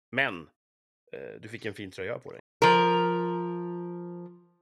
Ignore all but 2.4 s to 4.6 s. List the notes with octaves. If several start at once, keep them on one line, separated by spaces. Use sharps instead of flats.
F3 A#4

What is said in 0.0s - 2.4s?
men du fick en fin tröja på dig.